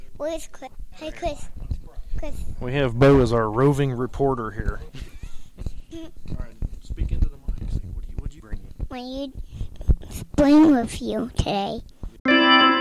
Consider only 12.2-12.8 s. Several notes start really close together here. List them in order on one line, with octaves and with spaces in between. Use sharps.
C4 D5 E4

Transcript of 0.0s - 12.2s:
Where's Chris? Hey, Chris. Chris. We have Beau as our roving reporter here. All right. Speak into the mic. What do you, what'd you bring? When you bring with you today?